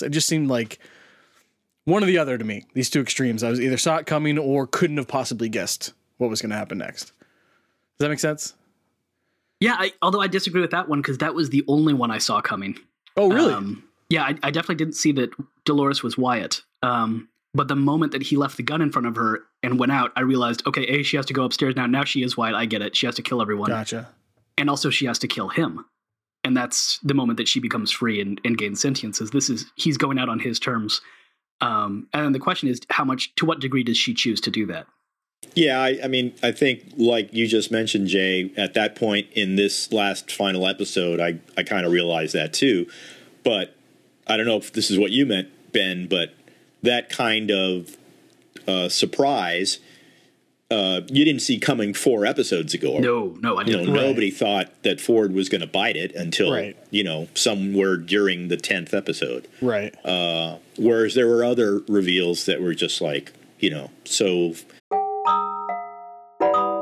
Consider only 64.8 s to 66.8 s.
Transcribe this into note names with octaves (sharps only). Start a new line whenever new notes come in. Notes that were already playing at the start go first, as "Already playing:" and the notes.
G#4 G5
A#5 D#6 E6
F5
E4 G4 B4 D5 F#5 B5
B5 D#6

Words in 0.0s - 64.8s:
It just seemed like one or the other to me. These two extremes. I was either saw it coming or couldn't have possibly guessed what was going to happen next. Does that make sense? Yeah, I, although I disagree with that one because that was the only one I saw coming. Oh, really? Um, yeah, I, I, definitely didn't see that Dolores was Wyatt. Um, but the moment that he left the gun in front of her and went out, I realized, okay, A, she has to go upstairs now. Now she is Wyatt. I get it. She has to kill everyone. Gotcha. And also she has to kill him. And that's the moment that she becomes free and, and gains sentience. Is this is he's going out on his terms. Um, and the question is, how much, to what degree does she choose to do that? Yeah, I, I, mean, I think like you just mentioned, Jay, at that point in this last final episode, I, I kind of realized that too. But I don't know if this is what you meant, Ben, but that kind of uh, surprise uh, you didn't see coming four episodes ago. No, no, I didn't. You know, right. Nobody thought that Ford was going to bite it until right. you know somewhere during the tenth episode. Right. Uh, whereas there were other reveals that were just like you know so